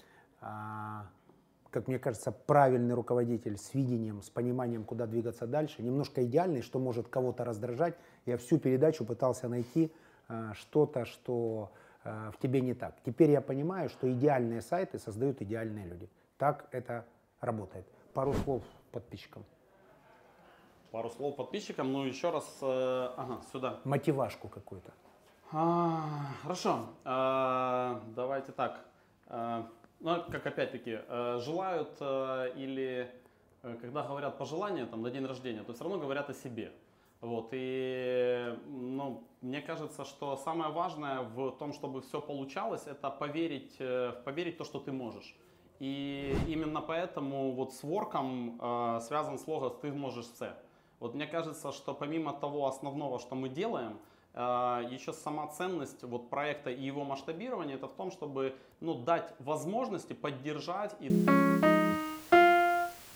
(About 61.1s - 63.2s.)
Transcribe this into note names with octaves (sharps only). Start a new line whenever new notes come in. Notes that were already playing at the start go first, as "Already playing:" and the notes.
Already playing: F3 G#3 F4 G#4
C#4
D#4
F4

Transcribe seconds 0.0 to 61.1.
А, как мне кажется, правильный руководитель с видением, с пониманием, куда двигаться дальше, немножко идеальный, что может кого-то раздражать. Я всю передачу пытался найти а, что-то, что в тебе не так. Теперь я понимаю, что идеальные сайты создают идеальные люди. Так это работает. Пару слов подписчикам. Пару слов подписчикам. Ну еще раз, э, ага, сюда. Мотивашку какую-то. А, хорошо, А, давайте так. А, ну, как опять-таки, э, желают э, или э, когда говорят пожелания там, на день рождения, то все равно говорят о себе. Вот, и ну, мне кажется, что самое важное в том, чтобы все получалось, это поверить, э, поверить в то, что ты можешь. И именно поэтому вот с ворком э, связан слоган «ты можешь все». Вот мне кажется, что помимо того основного, что мы делаем, еще сама ценность вот проекта и его масштабирования это в том, чтобы ну, дать возможности поддержать и